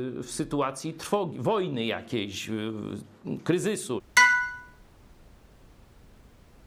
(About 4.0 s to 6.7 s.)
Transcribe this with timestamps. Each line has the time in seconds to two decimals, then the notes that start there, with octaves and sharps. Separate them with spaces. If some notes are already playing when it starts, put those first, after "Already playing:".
4.17 B5 F#6 B6 C7